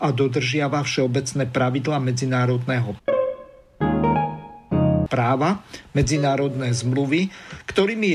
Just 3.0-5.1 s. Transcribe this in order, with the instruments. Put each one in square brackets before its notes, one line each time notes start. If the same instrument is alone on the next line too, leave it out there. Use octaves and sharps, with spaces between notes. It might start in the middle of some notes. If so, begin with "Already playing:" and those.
[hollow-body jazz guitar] C#5
C5
D#2 D#3 G#3 C#4 F4 G#4
A#4
G#5
F2 C#3 F3 G#3 D#4